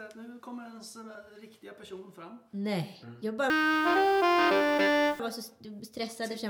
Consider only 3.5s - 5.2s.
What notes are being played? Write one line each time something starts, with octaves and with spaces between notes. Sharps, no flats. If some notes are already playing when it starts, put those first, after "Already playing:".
Already playing: D#4
F4
G4
F4
D#4
G3 D4
G3 D4